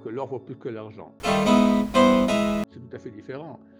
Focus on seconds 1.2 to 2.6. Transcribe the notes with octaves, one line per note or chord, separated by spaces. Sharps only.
D#3 G3 A3 F4 A4
G#2 G#3 B3 D#4 E4
G2 E3 B3 C5 C6
E3 G#3 E5 A#5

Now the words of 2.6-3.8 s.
C'est tout à fait différent.